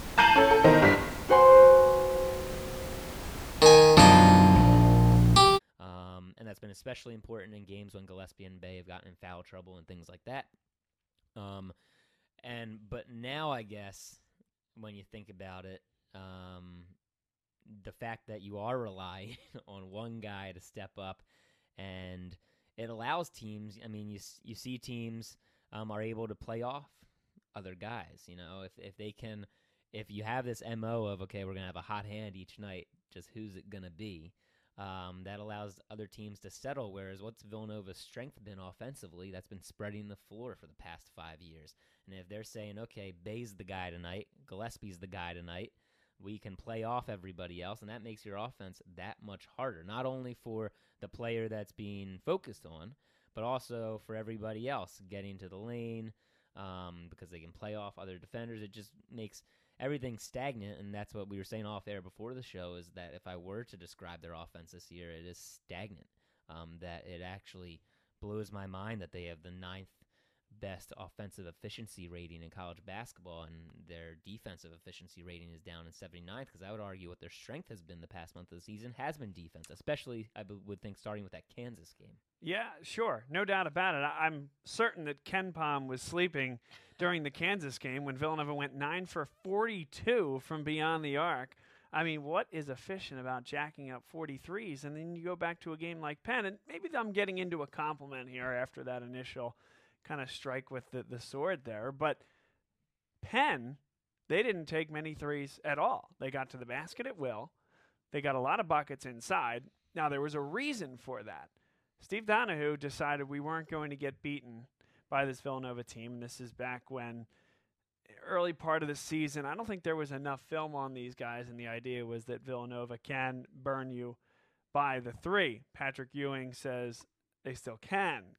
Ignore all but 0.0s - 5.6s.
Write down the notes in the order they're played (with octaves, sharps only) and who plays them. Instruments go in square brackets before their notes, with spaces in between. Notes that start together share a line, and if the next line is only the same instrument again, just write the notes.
[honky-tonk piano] A5 A#5 G6 C7 D#7 F#7
C#4 A4
A4
B2 D#3 C5 D#5 A#5
G2 B6
[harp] F#4 B4 C5 F#5 G#5 C6
[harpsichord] D#3 G#5
[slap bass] F#2 B2 D3 [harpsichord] F3 D#4
[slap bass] A#1
[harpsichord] G4